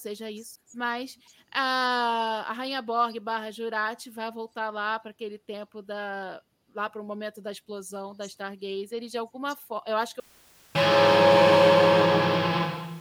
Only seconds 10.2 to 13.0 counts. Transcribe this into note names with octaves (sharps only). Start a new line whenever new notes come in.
G#2 E3 F3 C#5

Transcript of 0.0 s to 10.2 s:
seja isso, mas a, a Rainha Borg barra Jurati vai voltar lá para aquele tempo da lá para o momento da explosão da Stargazer, e de alguma forma, eu acho que